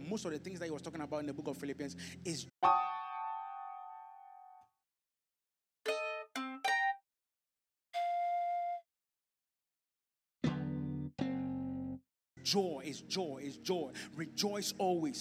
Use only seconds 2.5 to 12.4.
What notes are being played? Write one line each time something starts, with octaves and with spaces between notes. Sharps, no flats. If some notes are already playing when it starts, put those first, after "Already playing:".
F#5 G5 A5 C#6 D#6
A4 D#5
C4
G5 A#5
F5
E2 D3 F#3 B3
F#1 C4